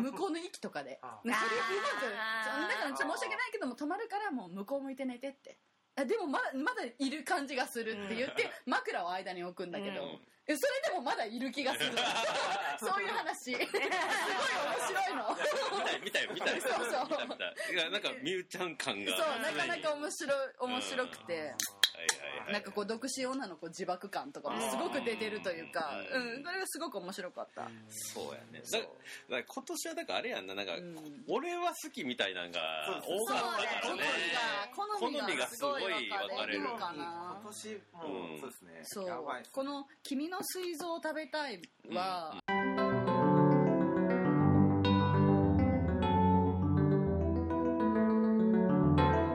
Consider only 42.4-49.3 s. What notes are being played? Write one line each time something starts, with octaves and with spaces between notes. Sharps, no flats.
G3 G5 B5
C4
G3 C5 E5
B2
F#3 A4 C5
D3
F#3
C4
E4
F#3
F#3
B3
D3
G2
G2
G2
G2 B4
D3
G3
G2
E2
C4
E2
F#3
F#2 A4
F#2
F#2
F#2
D3
G3
G3
E2
E4
B3
E4 B4
E4
A3 B4
A3
A3
A3
F#3
F#3
D3
E2
B3 A4 C5
E4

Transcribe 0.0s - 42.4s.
向こうの息とかで。それうまくだからちょっと申し訳ないけども止まるからもう向こう向いて寝てって。あでもままだいる感じがするって言って 枕を間に置くんだけど、うん。えそれでもまだいる気がするそういう話。すごい面白いの。見たい見たい見たい。そうそう。なんかミュウちゃん感が。そうなかなかは面白い面白くて。いはいはいなんかこう独身女の子自爆感とかもすごく出てるというかうん。うん。それがすごく面白かった。そうやね。だだから今年はだからあれやんななんか、ん。俺は好きみたいなのが多かったからね。好みがすごい分かれる。か今な。年もうん。そうですね。そう。この「君の膵臓を食べたいは」うん。